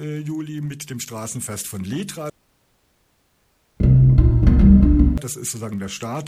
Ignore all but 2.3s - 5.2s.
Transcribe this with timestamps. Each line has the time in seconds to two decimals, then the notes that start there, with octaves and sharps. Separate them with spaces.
3.80 G1 C3
4.18 A#2 D#4
4.43 D#3 B3
4.59 C#2 G3
4.82 D4
4.99 B3